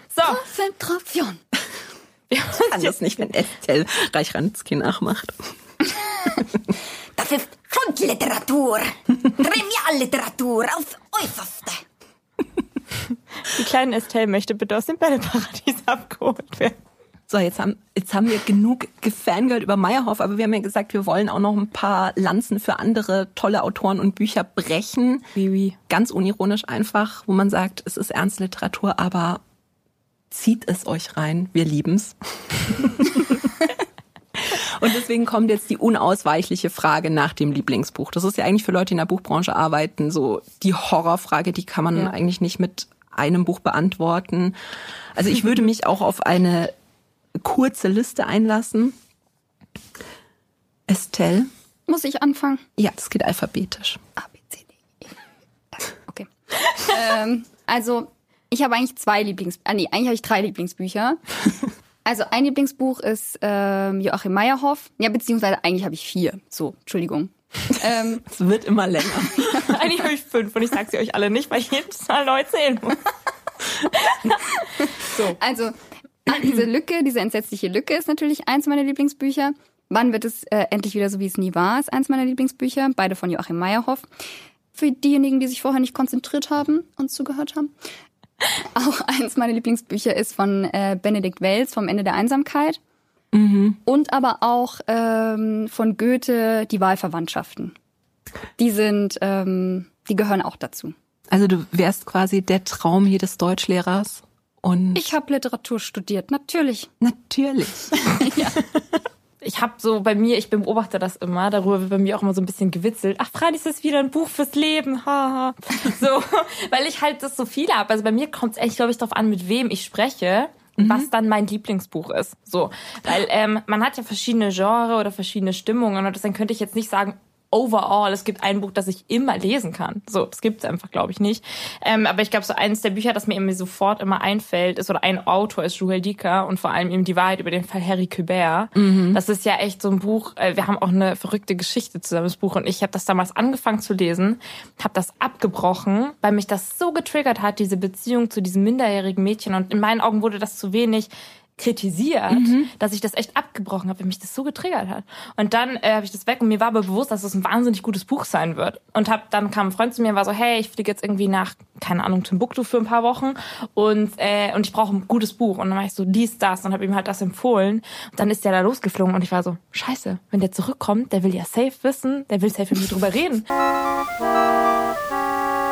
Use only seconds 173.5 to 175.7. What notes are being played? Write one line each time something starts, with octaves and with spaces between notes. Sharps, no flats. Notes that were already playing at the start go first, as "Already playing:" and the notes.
Already playing: C#4 F4
E6
E6
D6
D6
F5
A#3 E4 G4
E6
D6
E5
D5
C#4 G4 C#5